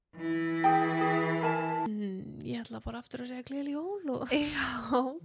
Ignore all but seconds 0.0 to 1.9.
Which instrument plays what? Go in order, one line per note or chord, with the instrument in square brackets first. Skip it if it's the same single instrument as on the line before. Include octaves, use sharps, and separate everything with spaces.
[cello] E3 E4
[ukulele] G#4 G5
G#4
A#4 G#5 A5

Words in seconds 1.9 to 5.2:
ég ætla bara aftur að segja gleyli jól og Já.